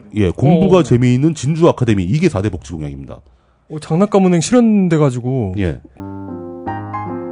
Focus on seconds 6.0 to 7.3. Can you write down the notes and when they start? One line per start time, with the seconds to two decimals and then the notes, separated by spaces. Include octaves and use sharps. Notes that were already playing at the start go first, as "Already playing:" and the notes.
Already playing: G2
6.28 F3 C4
6.66 G#2 G5 A#5
6.93 G#5 C6
7.06 F3 C4